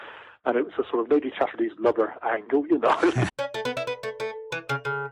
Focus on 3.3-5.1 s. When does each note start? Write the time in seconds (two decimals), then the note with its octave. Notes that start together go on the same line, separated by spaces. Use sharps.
3.39 C#4
3.54 A3
3.65 B3
3.77 E4
3.87 B3
4.03 A3
4.20 A3
4.52 E3
4.69 C#3
4.85 C#3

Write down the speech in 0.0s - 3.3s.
and it was a sort of Lady Chatterley's lover angle, you know,